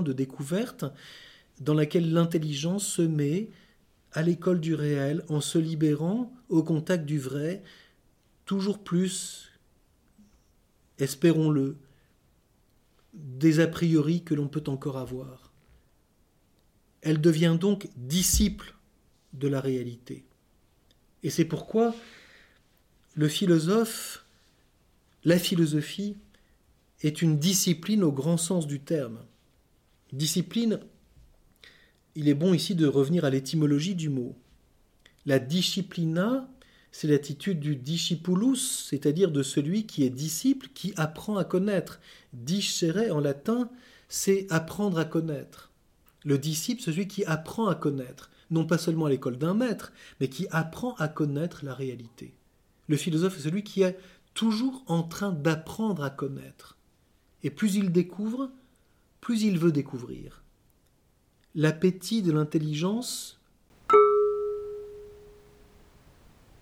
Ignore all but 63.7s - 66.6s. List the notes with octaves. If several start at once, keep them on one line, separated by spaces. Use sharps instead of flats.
G#4 E6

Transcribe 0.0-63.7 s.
de découverte dans laquelle l'intelligence se met à l'école du réel en se libérant au contact du vrai, toujours plus, espérons-le, des a priori que l'on peut encore avoir. Elle devient donc disciple de la réalité. Et c'est pourquoi le philosophe, la philosophie, est une discipline au grand sens du terme. Discipline, il est bon ici de revenir à l'étymologie du mot. La disciplina, c'est l'attitude du discipulus, c'est-à-dire de celui qui est disciple, qui apprend à connaître. Discere en latin, c'est apprendre à connaître. Le disciple, celui qui apprend à connaître non pas seulement à l'école d'un maître, mais qui apprend à connaître la réalité. Le philosophe est celui qui est toujours en train d'apprendre à connaître. Et plus il découvre, plus il veut découvrir. L'appétit de l'intelligence